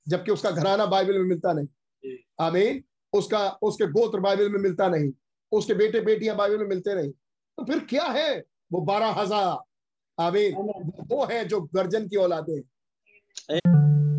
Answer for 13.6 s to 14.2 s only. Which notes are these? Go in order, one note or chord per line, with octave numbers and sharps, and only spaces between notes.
F3
D3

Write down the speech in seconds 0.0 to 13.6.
जबकि उसका घराना बाइबल में मिलता नहीं। आमीन। उसका उसके गोत्र बाइबल में मिलता नहीं। उसके बेटे बेटियाँ बाइबल में मिलते नहीं। तो फिर क्या है? वो बारह हज़ार। आमीन। वो है जो गर्जन की औलादे